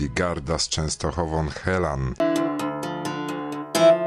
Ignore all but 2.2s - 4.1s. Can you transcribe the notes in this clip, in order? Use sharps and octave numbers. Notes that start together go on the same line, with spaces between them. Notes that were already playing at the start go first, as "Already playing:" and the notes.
Already playing: D3 E3 E4
D2
D2
F3
D3
D2
D2
E3 F3 E4